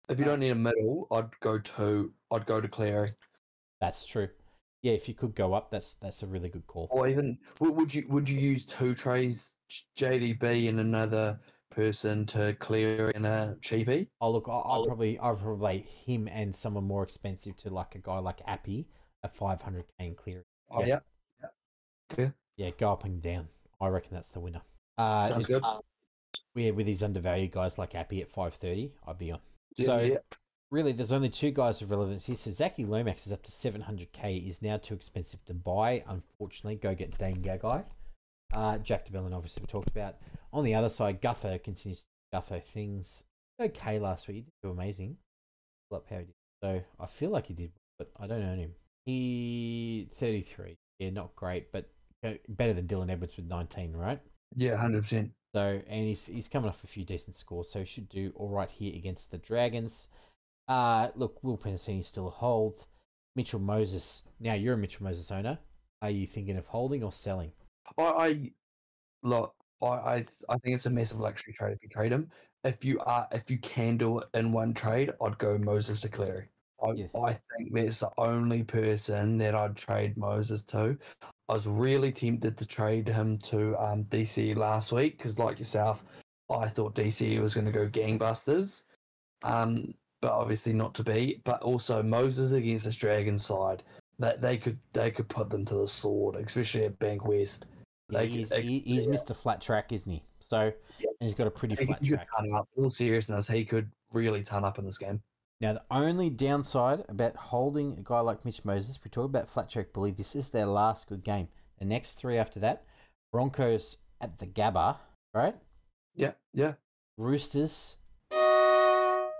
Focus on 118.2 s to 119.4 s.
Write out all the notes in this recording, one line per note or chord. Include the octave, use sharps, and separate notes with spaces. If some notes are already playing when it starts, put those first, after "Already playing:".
F#4 D#5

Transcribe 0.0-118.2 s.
If you don't need a medal, I'd go to I'd go to Cleary. That's true. Yeah, if you could go up, that's that's a really good call. Or even would you would you use two trays JDB and another person to clear in a cheapie? Oh look, I- I'll probably I'll probably him and someone more expensive to like a guy like Api at 500k in clear. Oh Yeah. yeah. Yeah. Yeah, go up and down. I reckon that's the winner. Uh, Sounds it's- good. Yeah, with these undervalued guys like Api at 530, I'd be on. Yeah, so yeah. really, there's only two guys of relevance here. So Zachy Lomax is up to 700k. Is now too expensive to buy. Unfortunately, go get Dane Gagai. Uh, Jack de Belin, obviously, we talked about. On the other side, Gutho continues to do Gutho things. Okay, last week he did do amazing. Pull up how he did. So I feel like he did, but I don't own him. He 33. Yeah, not great, but uh, better than Dylan Edwards with 19, right? Yeah, hundred percent. So, and he's he's coming off a few decent scores, so he should do all right here against the Dragons. Uh, look, Will Penisini still a hold. Mitchell Moses. Now you're a Mitchell Moses owner. Are you thinking of holding or selling? I, I look. I, I I think it's a massive luxury trade if you trade him. If you are if you can do it in one trade, I'd go Moses to Cleary. I, Yeah. I think that's the only person that I'd trade Moses to. I was really tempted to trade him to um, DC last week because, like yourself, I thought DC was going to go gangbusters, um, but obviously not to be. But also Moses against this Dragon side, that they could they could put them to the sword, especially at Bankwest. Yeah, They- he's they- he, he's Mr. Flat Track, isn't he? So Yeah. he's got a pretty He flat could track. ton up. In all seriousness, he could really ton up in this game. Now, the only downside about holding a guy like Mitch Moses, we talk about flat track bully. This is their last good game. The next three after that, Broncos at the Gabba, right? Yeah, yeah, Roosters